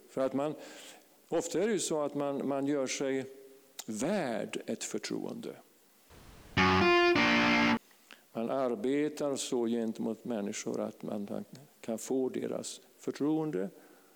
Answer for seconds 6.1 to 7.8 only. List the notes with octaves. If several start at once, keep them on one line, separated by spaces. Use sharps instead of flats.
F#2
F4
A#3 D4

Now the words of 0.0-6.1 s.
För att man, ofta är det ju så att man, man gör sig värd ett förtroende.